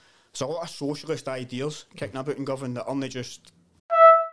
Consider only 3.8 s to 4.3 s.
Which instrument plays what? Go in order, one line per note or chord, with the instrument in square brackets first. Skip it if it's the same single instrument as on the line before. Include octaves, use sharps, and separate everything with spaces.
[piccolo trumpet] E5